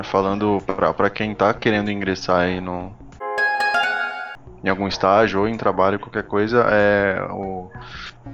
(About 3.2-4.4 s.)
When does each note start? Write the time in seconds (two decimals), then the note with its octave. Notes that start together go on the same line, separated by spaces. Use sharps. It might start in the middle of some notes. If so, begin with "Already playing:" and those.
Already playing: C4 F4 G#4
3.38 G#5
3.60 G#5
3.74 F5
3.83 F#5